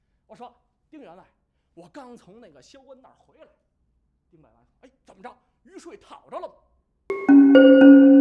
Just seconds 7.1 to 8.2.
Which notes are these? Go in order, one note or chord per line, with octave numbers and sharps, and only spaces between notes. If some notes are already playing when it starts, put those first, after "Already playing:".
Already playing: G4
C#4
C5
C#4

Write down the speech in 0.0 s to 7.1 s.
：“我说丁员外，我刚从那个肖恩那儿回来。”丁百万说：“哎，怎么着？鱼税讨着了吗？